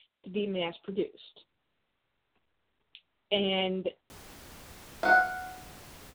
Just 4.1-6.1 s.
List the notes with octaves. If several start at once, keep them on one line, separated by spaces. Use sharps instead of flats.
F5 F#5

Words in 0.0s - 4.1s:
to be mass produced. And